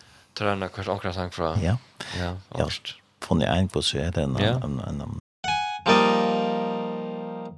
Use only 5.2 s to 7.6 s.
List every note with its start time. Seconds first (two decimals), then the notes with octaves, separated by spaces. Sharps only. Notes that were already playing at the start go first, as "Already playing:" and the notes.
5.44 F#5 G#5
5.86 F3 G3 A#3 D#4 D5 D#5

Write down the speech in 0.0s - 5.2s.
trøyna hver omkring sang fra. Ja, ja, ja funnet en kvoss her, det en, en, en,